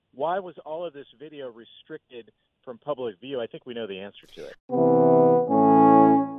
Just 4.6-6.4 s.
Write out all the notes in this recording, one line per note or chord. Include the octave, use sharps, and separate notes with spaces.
C3 E3 B3
A2 E3 C#4